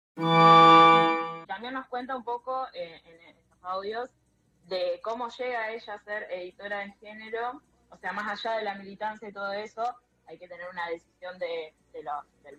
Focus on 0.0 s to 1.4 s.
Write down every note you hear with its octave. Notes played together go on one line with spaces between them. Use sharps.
E3 D6